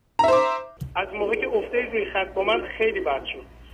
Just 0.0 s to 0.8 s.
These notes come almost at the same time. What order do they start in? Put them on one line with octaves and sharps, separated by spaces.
A#5 E5 C5 D6